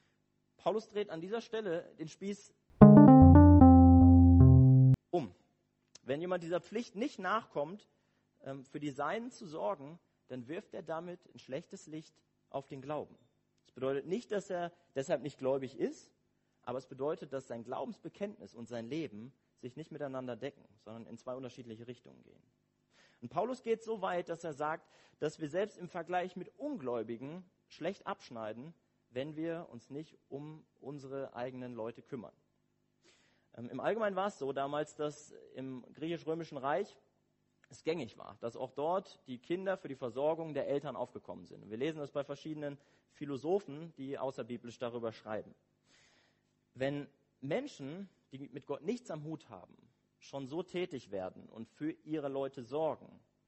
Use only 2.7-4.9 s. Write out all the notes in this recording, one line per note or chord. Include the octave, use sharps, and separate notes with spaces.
D3 G#3
D4
C4
F2
D4
F2 C4
F2
C3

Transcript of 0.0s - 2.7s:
Paulus dreht an dieser Stelle den Spieß